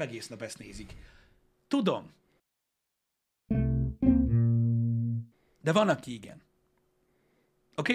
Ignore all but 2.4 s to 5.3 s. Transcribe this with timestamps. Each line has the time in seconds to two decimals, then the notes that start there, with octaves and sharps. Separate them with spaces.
3.51 C2 A3
4.02 C#2 A#3 C4
4.27 A#2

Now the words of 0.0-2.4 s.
egész nap ezt nézik. Tudom,